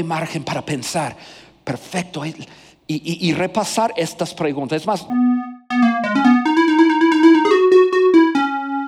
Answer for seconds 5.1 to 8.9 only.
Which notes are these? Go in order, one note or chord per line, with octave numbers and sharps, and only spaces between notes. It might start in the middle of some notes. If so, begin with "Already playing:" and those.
Already playing: B3
B3
A#3
G#3
C#4
B3
D#4
E4
D#4
E4
D#4
E4
D#4
E4
D#4
G#4
F#4
F#4
F#4
E4
C#4